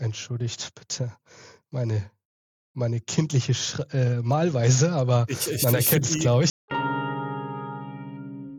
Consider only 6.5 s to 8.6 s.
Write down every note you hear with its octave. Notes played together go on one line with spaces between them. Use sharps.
C2 D3 C#4 G#4 A#4 A#5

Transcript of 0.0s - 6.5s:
Entschuldigt bitte meine meine kindliche Sch äh, Malweise, aber Ich, ich, man erkennt es, glaube ich.